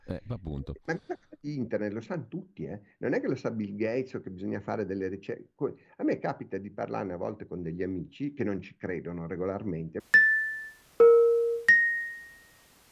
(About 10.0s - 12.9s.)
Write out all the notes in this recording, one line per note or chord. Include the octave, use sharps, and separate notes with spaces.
A6
A#4
A#6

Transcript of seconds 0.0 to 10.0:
Eh, appunto. Ma internet lo sanno tutti, eh? non è che lo sa Bill Gates o che bisogna fare delle ricerche. A me capita di parlarne a volte con degli amici che non ci credono regolarmente,